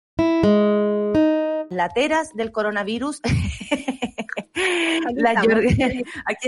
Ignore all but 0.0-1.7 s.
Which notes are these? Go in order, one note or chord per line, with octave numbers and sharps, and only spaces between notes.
E4
G#3
D#4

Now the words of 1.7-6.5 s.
lateras del coronavirus. Aquí, la, estamos. aquí